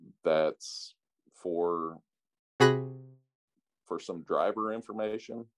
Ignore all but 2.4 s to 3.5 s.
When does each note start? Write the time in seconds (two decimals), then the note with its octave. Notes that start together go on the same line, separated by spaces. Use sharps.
2.60 C3 F#4 G#4 B5 F#6 A#6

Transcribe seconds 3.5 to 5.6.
for some driver information.